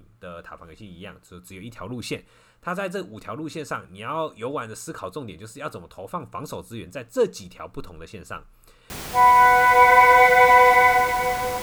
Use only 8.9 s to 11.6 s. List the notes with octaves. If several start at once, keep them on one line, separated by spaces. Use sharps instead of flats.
B4 F#5